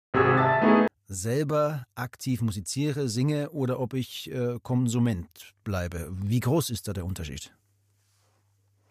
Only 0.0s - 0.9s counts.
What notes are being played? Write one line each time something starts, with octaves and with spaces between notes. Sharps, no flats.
G#1 C3 F#4 G#4 E6 G#6
E5 A5 A6
A3 B3 D#4 E4 G#4 A4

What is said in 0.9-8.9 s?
selber aktiv musiziere, singe oder ob ich äh, Konsument bleibe? Wie groß ist da der Unterschied?